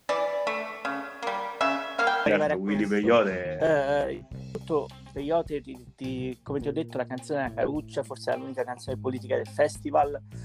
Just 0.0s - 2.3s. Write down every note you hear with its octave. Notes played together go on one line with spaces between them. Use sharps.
E3 D5
A3
C#3
G3 A#3
C#3 E5
G3 A#3 F5
G5